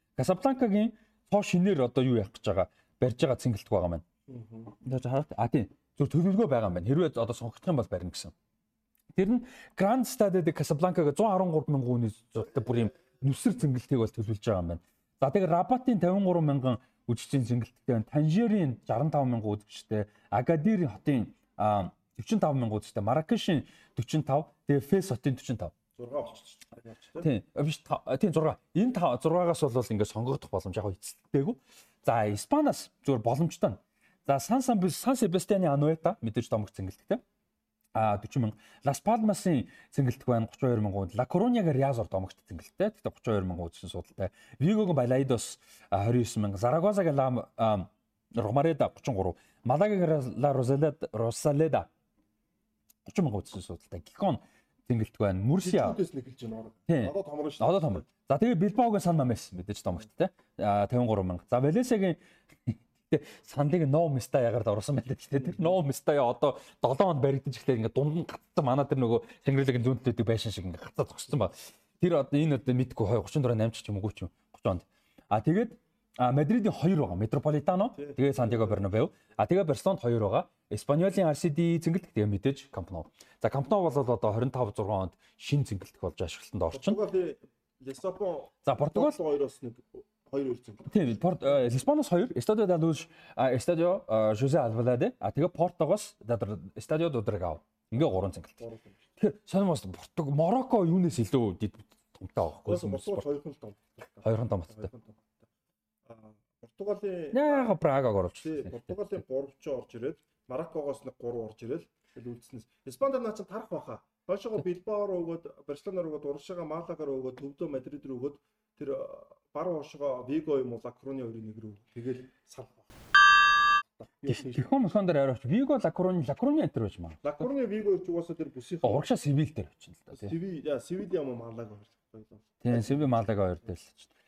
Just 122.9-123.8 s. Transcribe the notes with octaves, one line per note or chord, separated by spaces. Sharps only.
D6 G6 G#6 G7